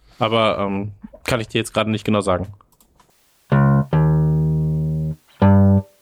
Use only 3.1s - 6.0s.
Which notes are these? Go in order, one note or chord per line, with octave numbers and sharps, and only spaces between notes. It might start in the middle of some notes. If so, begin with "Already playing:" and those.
C#2
D#2
G2